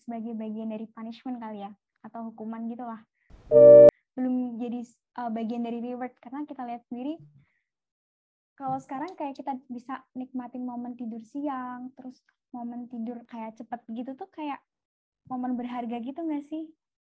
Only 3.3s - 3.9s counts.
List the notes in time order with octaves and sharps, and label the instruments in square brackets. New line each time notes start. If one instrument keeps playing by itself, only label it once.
[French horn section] C3 G3 C4 D#4 A#4 D5